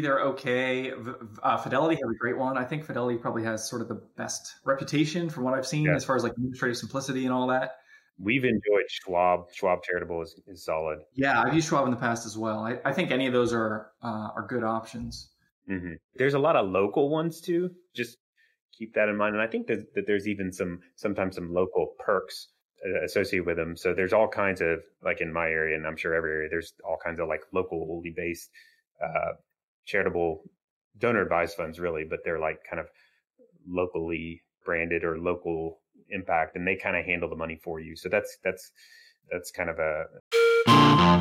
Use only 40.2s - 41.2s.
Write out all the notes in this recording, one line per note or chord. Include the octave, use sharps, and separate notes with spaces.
A#4
A#2 D3 C6
F2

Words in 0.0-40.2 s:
They're okay. Uh, Fidelity has a great one. I think Fidelity probably has sort of the best reputation from what I've seen yeah. as far as like administrative simplicity and all that. We've enjoyed Schwab. Schwab Charitable is, is solid. Yeah, I've used Schwab in the past as well. I, I think any of those are uh, are good options. Mm-hmm. There's a lot of local ones too. Just keep that in mind. And I think that, that there's even some sometimes some local perks associated with them. So there's all kinds of like in my area, and I'm sure every area, there's all kinds of like locally based uh, charitable donor advised funds, really, but they're like kind of locally branded or local impact, and they kind of handle the money for you. So that's that's that's kind of a,